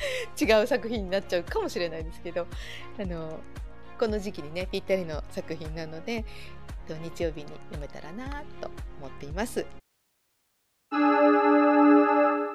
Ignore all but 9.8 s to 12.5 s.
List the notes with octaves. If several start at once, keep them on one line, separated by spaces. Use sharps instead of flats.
D4 G#4 E6